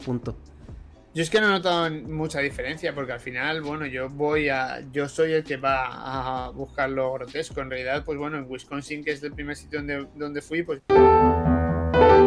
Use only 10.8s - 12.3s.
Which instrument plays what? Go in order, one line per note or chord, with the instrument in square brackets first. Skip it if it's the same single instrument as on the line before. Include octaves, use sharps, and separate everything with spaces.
[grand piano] G4
E2 A4
E2
E2
E2
E2 B4
A4
G4